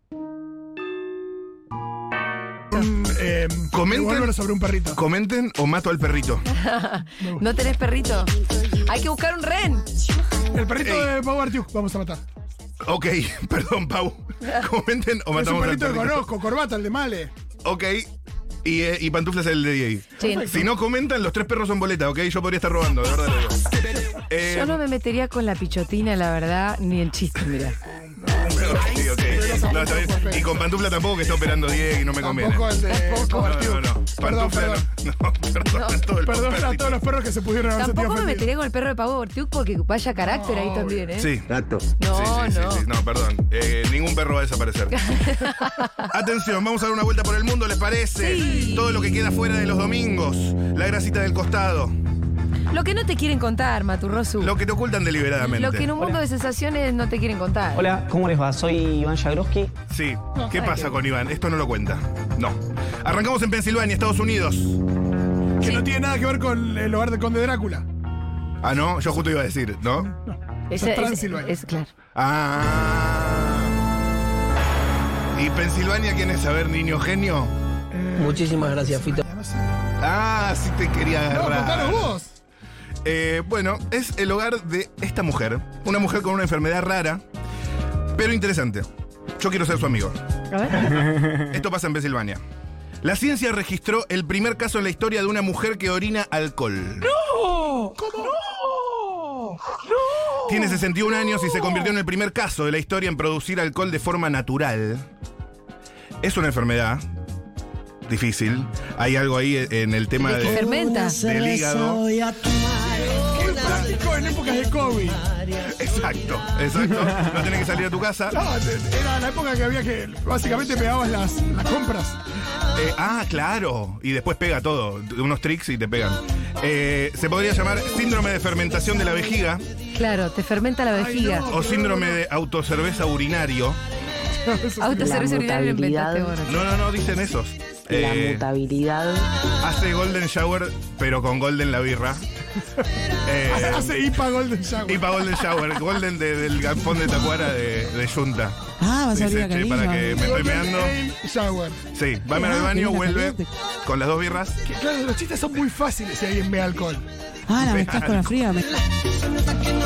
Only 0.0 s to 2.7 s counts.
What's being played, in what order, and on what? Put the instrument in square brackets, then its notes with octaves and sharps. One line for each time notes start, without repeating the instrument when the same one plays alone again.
[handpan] D#4
[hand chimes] F#4 D#6 [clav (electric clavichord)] A5
[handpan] A#2 A#3 [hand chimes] G#5 B5 D6
[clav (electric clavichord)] A3 A4 [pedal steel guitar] F#4 A#4 D5 [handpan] D#5 [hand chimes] B6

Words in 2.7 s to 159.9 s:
un. Eh, Comenten. sobre un perrito. Comenten o mato al perrito. ¿No tenés perrito? Hay que buscar un ren. El perrito Ey. de Pau Artiuk, vamos a matar. Ok, perdón, Pau. Comenten o es un matamos al perrito que perrito. conozco, corbata, el de Male. Ok. Y, eh, y pantuflas el de. Sí. Si no comentan, los tres perros son boleta, ok. Yo podría estar robando, de verdad. Eh, Yo no me metería con la pichotina, la verdad, ni en chiste, mira. ok. No, está bien. Y con pantufla tampoco que está operando Diego y no me conviene. Tampoco el de No, Artiuk. no, no. Perdón, Pantufla perdón. no. No, perdón. a todos los Perdón a perritos. todos los perros que se pudieron haber sentido Tampoco me ofendidos. metería con el perro de Pavo Ortiuk porque vaya carácter ahí No, también, ¿eh? Sí. Gato. No, sí, sí, sí, no. sí. No, perdón. Eh, ningún perro va a desaparecer. Atención, vamos a dar una vuelta por el mundo, ¿les parece? Sí. Todo lo que queda fuera de los domingos. La grasita del costado. Lo que no te quieren contar, Maturrosu. Lo que te ocultan deliberadamente. Lo que en un mundo de sensaciones no te quieren contar. Hola, ¿cómo les va? Soy Iván Jagroski. Sí. ¿Qué pasa qué- con Iván? Esto no lo cuenta. No. Arrancamos en Pensilvania, Estados Unidos. Que no tiene nada que ver con el hogar de Conde Drácula. Ah, no, yo justo iba a decir, ¿no? Ese- es es, Transilvania. es claro. Ah. ¿Y Pensilvania quién es? A ver, niño genio. Muchísimas gracias, Fito. No. Ah, sí te quería No, agarrar. contanos vos. Eh, bueno, es el hogar de esta mujer. Una mujer con una enfermedad rara, pero interesante. Yo quiero ser su amigo. A ver. Esto pasa en Pensilvania. La ciencia registró el primer caso en la historia de una mujer que orina alcohol. ¡No! ¿Cómo? ¡No! Tiene 61 años y se convirtió en el primer caso de la historia en producir alcohol de forma natural. Es una enfermedad difícil. Hay algo ahí en el tema Que de, fermenta. del hígado. Qué práctico en épocas de COVID. Exacto, exacto. No tenés que salir a tu casa. No, era la época que había que básicamente pegabas las, las compras. Eh, ah, claro. Y después pega todo. Unos tricks y te pegan. Eh, se podría llamar síndrome de fermentación de la vejiga Claro, te fermenta la vejiga. no. o síndrome de autocerveza urinario. Autoservicio La urinario inventaste vos. No, no, no, dicen esos. La Eh, mutabilidad. hace Golden Shower, pero con Golden la birra. Eh, Hace IPA Golden Shower. para Golden Shower, Golden de- del galpón de Tacuara de, de Junta. Ah, vas a Dice, abrir "Che, acá para que me estoy meando. Shower. Sí, va a al Ah, baño, vuelve con las dos birras. Que, claro, los chistes son muy fáciles si alguien ve alcohol. Ah, la mezclas con la fría. me-